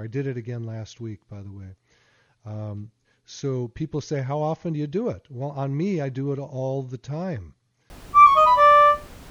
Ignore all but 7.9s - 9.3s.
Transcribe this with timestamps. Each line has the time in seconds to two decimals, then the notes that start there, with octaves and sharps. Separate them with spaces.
8.15 D6
8.25 C#6
8.36 D#5
8.46 B5
8.57 D5